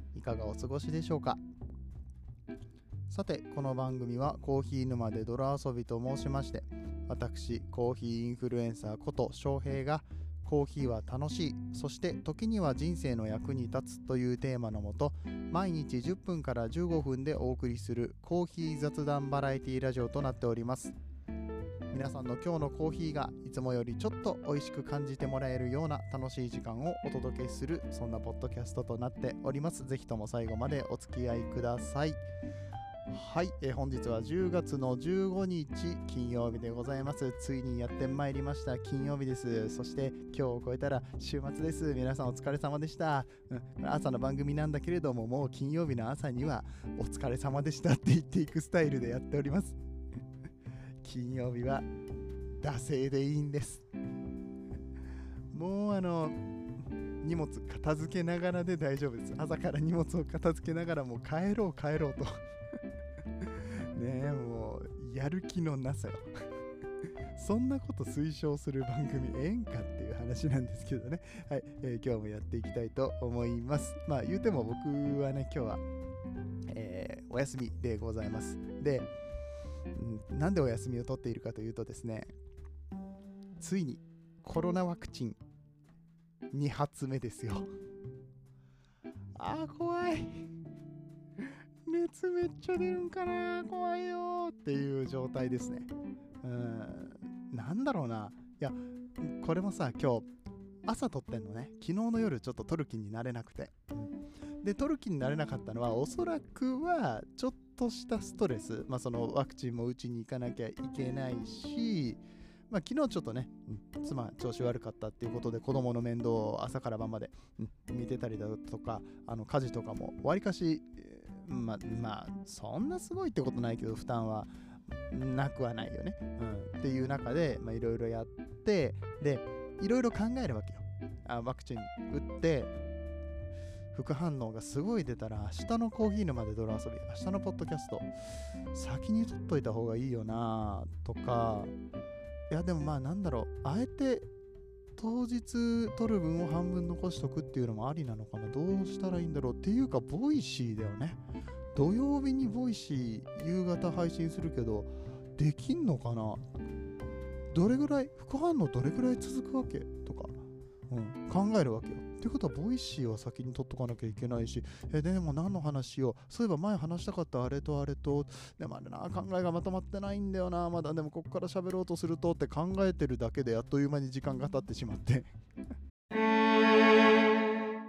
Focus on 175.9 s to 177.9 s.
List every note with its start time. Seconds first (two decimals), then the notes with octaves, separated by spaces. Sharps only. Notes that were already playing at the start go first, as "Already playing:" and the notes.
176.13 A3 C#4